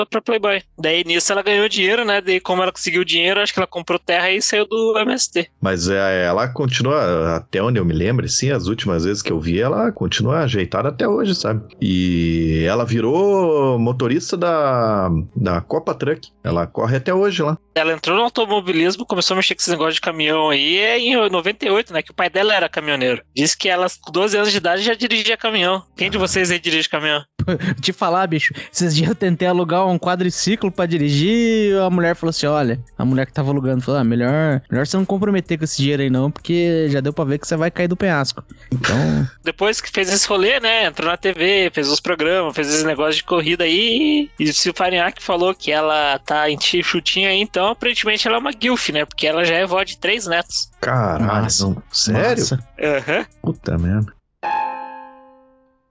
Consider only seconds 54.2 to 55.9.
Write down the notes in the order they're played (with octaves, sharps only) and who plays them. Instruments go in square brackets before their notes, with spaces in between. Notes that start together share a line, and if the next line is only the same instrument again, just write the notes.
[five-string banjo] C4 G#5 A5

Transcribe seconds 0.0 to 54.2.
pra Playboy. Daí nisso ela ganhou dinheiro, né? Daí como ela conseguiu dinheiro, acho que ela comprou terra e saiu do MST. Mas é, ela continua, até onde eu me lembro, sim, as últimas vezes que eu vi, ela continua ajeitada até hoje, sabe? E ela virou motorista da, da Copa Truck. Ela corre até hoje lá. Ela entrou no automobilismo, começou a mexer com esse negócio de caminhão aí é em 98, né? Que o pai dela era caminhoneiro. Disse que ela, com 12 anos de idade, já dirigia caminhão. Quem de vocês aí dirige caminhão? Te falar, bicho, esses dias eu tentei alugar um quadriciclo pra dirigir e a mulher falou assim: olha, a mulher que tava alugando falou: ah, melhor, melhor você não comprometer com esse dinheiro aí não, porque já deu pra ver que você vai cair do penhasco. Então. Depois que fez esse rolê, né? Entrou na TV, fez os programas, fez esse negócio de corrida aí. E se o Farinhaque falou que ela tá em chutinha aí, então aparentemente ela é uma guilf, né? Porque ela já é vó de três netos. Caralho, sério? Aham. Puta merda.